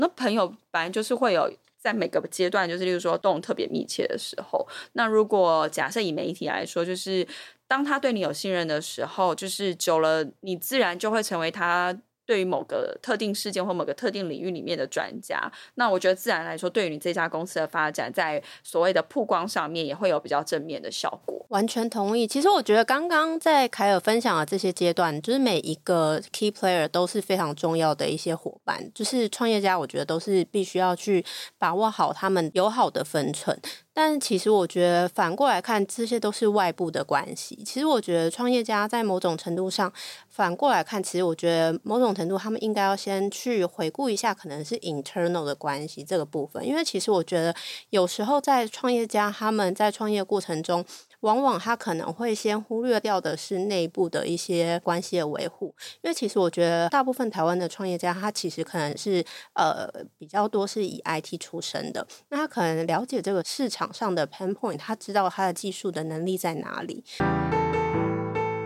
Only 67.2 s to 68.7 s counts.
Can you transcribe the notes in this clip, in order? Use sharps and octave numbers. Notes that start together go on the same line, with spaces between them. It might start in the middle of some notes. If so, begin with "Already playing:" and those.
Already playing: E2 C#3 E3 G3 G4
A4
A4
A2 E3 G3
A4